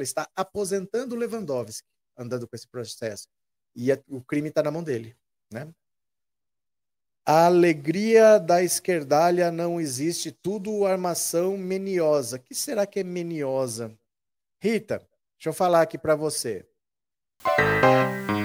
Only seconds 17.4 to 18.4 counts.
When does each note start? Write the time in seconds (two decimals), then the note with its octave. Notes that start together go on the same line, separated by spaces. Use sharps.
17.45 D5 E5 F#5 C6
17.58 G#1 A4 G6 A#6 B6
17.83 C3 C5 D#5 G5 G#5 C6
18.02 G3
18.29 G#2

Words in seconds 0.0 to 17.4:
Ela está aposentando o Lewandowski andando com esse processo. E o crime está na mão dele, né? A alegria da esquerdalha não existe, tudo armação meniosa. O que será que é meniosa? Rita, deixa eu falar aqui para você.